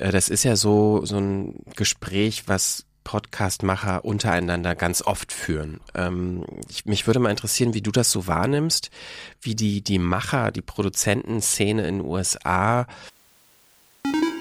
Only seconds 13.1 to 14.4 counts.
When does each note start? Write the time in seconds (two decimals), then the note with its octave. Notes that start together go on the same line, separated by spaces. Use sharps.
14.05 C#4
14.14 D#4
14.22 E4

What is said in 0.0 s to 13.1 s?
Äh, Das ist ja so, so ein Gespräch, was Podcastmacher untereinander ganz oft führen. Ähm, ich, mich würde mal interessieren, wie du das so wahrnimmst, wie die, die Macher, die Produzentenszene in den USA